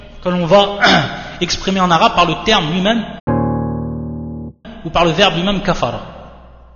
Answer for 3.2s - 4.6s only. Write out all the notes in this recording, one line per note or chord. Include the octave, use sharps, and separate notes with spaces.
D#2 A#2 C#4 C5 C#5 G#5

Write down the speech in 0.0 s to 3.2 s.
que l'on va exprimer en arabe par le terme lui-même